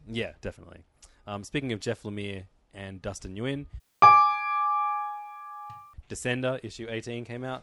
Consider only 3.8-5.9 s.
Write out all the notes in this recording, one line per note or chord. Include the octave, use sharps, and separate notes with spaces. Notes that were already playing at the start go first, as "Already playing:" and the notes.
G#5 D6